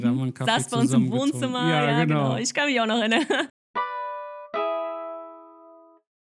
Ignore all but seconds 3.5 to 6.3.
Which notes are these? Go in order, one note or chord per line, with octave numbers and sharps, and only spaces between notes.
B4 D5 B5
E4 G#4 E5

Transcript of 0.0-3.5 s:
Da haben wir einen Kaffee Saß bei uns im Wohnzimmer. Ja, ja genau. genau. Ich kann mich auch noch erinnern.